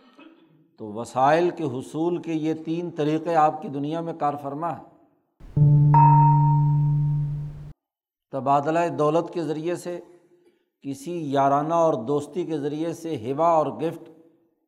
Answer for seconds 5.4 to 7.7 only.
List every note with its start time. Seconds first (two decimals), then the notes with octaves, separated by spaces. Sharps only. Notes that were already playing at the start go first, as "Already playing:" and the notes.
5.57 D3
5.94 A#5